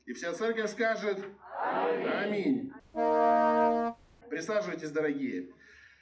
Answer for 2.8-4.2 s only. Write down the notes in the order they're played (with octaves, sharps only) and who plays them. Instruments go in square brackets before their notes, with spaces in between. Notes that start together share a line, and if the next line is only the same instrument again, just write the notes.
[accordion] A#3 [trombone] D#4